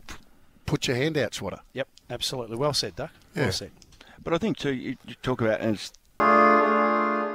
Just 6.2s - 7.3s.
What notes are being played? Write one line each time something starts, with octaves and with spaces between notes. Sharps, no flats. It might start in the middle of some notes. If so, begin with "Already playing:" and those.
Already playing: A3 D4 F4 G#4
A3 D4 F4 G#4